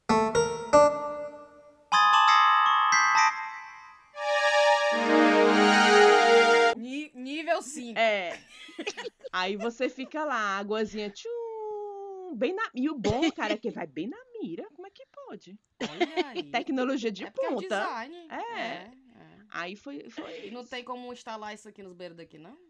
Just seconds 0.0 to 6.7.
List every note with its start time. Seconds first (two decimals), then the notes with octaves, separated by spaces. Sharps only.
0.10 A3
0.35 A#4
0.73 D4
1.92 G#5 B5 C6 D#6 G#6 A6
2.13 A5 C6 D6 E7 F#7
2.28 D#6 E6 G#6 A#6 C7 C#7
2.66 C#6
2.92 G6 B6 C7
3.15 A5 B5 D#6 A#6 C7 D7
4.13 D5 G#5 A#5
4.91 G#3 A#3 D#4
5.41 G#4 F#5 G5 A#5 F6 F#6
6.02 A#4 F5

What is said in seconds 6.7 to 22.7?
ni- nível 5. É. Aí você fica lá, águazinha, tchum, bem na... E o bom, cara, é que vai bem na mira. Como é que pode? Olha aí. Tecnologia de é é ponta. design. É. é. Aí foi, foi. E não tem como instalar isso aqui nos banheiros daqui, não?